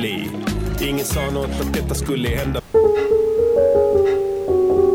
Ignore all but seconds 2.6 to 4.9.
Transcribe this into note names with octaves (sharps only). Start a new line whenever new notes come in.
A4
G#4
A4
A#4
C#5
G#4
G4
F#4
F#4
G4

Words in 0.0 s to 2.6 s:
Li. Ingen sa något att detta skulle hända